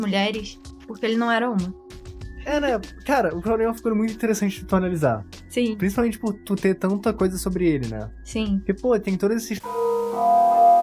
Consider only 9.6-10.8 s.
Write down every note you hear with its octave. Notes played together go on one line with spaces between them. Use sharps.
G#2 A#4 B4
F3 B3 G4 E5
B4 D#5 F5 A5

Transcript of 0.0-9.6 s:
mulheres porque ele não era uma. É, né? Cara, o Crowley é uma figura muito interessante de tu analisar. Sim, Principalmente por tu ter tanta coisa sobre ele, né? sim. Porque, pô, tem todos esses